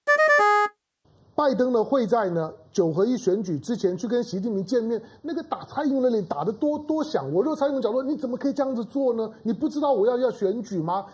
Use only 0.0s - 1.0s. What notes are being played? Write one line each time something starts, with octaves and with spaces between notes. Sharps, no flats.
D5
D#5
D5
G#4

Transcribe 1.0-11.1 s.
拜登呢会在呢九合一选举之前去跟习近平见面，那个打蔡英文那里打得多多响。我若蔡英文讲说，你怎么可以这样子做呢？你不知道我要要选举吗？